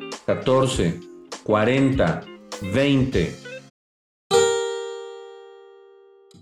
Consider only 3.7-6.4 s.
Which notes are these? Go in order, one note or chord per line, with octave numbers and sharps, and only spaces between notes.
G4 A#4